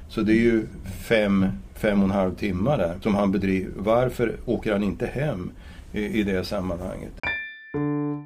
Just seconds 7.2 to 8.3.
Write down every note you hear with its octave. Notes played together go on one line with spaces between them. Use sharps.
A6 D7
D3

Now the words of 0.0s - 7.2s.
Så det är ju fem, fem och en halv timmar där som han bedriver. Varför åker han inte hem? I, i det sammanhanget.